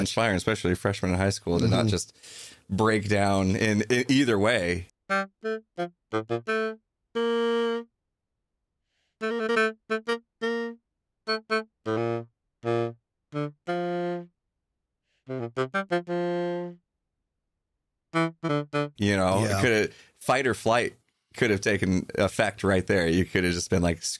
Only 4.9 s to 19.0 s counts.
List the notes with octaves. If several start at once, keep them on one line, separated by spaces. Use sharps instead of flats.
G3
A3
F3
A2
A#2
A3
A#3
A3
A#3
A3
A#3
A3
A3
A#3
A#3
A3
A3
A2
A#2
A#2
D3
F3
C3
A#2
C3
G3
F3
F3
E3
E3
D3
D3